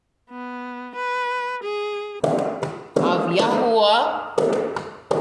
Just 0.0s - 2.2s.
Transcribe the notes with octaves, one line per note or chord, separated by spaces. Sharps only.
B3
B4
G#4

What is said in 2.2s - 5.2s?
of Yahuwah,